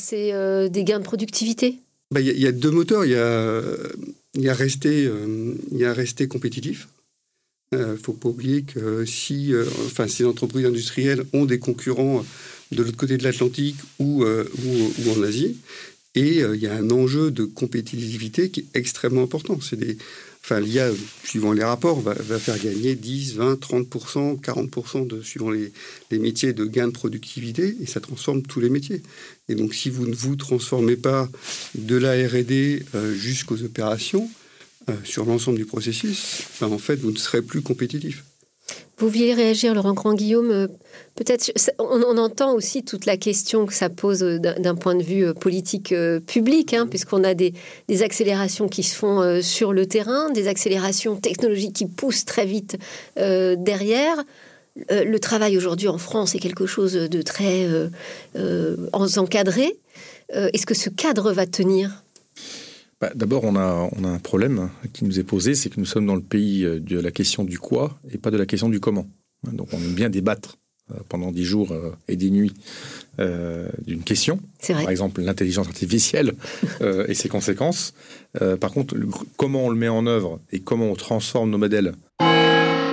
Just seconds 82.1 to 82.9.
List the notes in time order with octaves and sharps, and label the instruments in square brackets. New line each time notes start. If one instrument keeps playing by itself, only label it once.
[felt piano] E3 C6 [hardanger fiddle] A#3 F#5 [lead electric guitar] C#4 C5 [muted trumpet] G#5